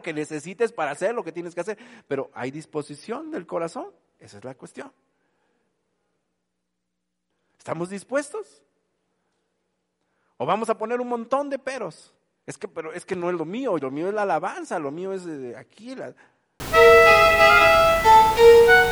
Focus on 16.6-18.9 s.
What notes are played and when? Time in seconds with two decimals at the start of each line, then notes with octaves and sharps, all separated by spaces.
16.73 A#4 E5
17.06 G#4
17.39 G#4 E5
17.50 F5
17.61 E5
18.04 A4
18.36 A#4
18.68 F#5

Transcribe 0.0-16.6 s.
que necesites para hacer lo que tienes que hacer, pero hay disposición del corazón, esa es la cuestión. ¿Estamos dispuestos? ¿O vamos a poner un montón de peros? Es que, pero es que no es lo mío, lo mío es la alabanza, lo mío es de aquí.